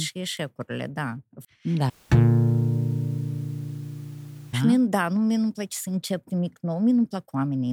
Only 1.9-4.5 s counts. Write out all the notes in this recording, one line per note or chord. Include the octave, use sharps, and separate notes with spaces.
A#2 D3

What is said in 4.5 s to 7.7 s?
Și mie, da, nu, mie nu-mi place să încep nimic nou, mie nu-mi plac oamenii